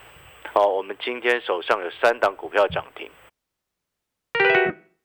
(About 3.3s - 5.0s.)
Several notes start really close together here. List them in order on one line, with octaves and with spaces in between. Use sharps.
A#4 G4 B4 E5 F#4